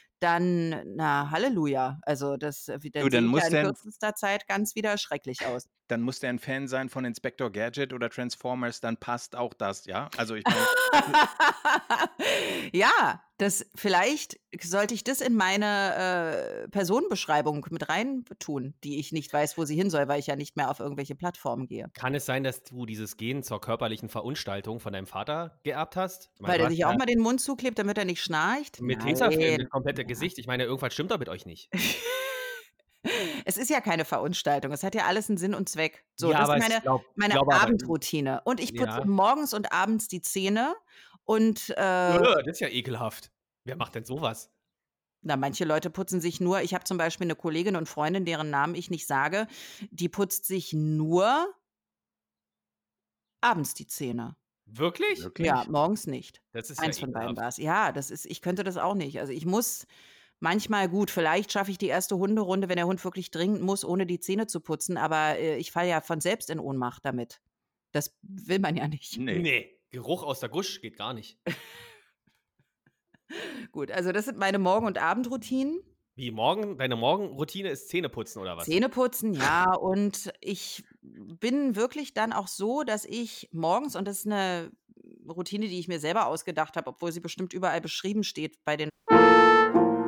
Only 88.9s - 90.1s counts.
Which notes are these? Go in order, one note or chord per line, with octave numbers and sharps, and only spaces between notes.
A2 F3 A#3 F4 A4
A2 F3 A#3 F4